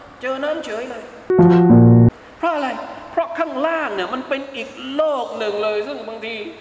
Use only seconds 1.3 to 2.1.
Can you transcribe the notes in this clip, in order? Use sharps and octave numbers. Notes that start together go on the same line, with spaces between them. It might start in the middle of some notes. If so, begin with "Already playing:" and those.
Already playing: F#4
F3
A#2